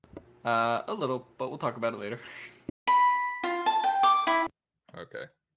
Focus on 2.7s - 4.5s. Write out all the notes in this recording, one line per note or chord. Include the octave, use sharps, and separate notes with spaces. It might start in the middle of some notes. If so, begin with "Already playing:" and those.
B5
F4
A5
G5
D6
E4